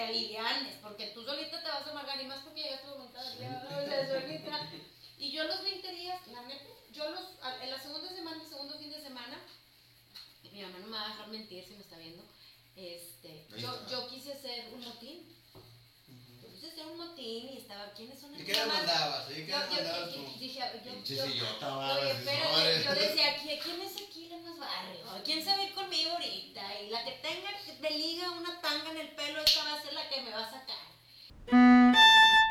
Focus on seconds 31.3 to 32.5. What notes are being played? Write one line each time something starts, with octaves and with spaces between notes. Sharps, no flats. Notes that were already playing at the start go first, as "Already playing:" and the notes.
B3
A5